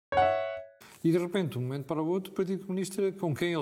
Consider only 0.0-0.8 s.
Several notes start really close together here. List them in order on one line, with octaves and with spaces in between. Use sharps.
C#5 F#5 E5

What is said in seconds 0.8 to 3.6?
e de repente, de um momento para o outro, o Partido Comunista, com quem ele